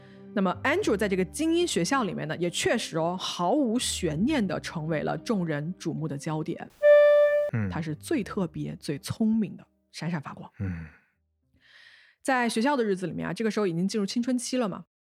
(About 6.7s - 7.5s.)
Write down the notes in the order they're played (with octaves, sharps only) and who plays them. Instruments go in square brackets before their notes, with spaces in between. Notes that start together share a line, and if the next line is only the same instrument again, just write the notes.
[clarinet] D5